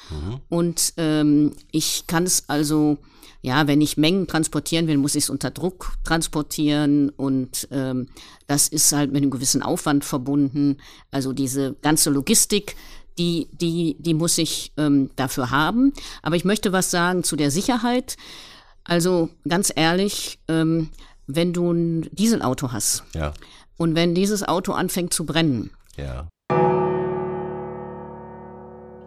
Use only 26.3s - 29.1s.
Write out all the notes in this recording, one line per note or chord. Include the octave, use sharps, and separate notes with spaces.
D1 E3 F#3 G#5 D6